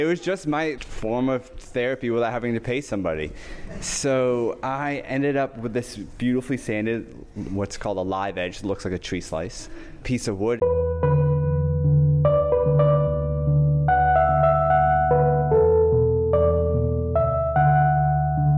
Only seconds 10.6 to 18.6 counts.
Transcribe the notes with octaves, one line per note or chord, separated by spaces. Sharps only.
E2 B4
D3 B4
E2
D3
D2 D5
B4
D3
D5
D2
D3
D2 F#5
E5
D3
E5
D2 F#5
D3 B4
E2 A4
B2
E2 D5
B2
D2 E5
D3 F#5
D2
D3